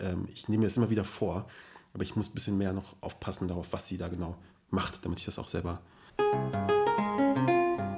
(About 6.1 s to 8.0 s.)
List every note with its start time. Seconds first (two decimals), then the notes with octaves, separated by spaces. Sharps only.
6.19 G#4
6.33 C2
6.53 G2
6.69 G#4
6.87 A#4
6.98 G#3
7.18 C#4
7.36 C3
7.48 F4
7.78 G2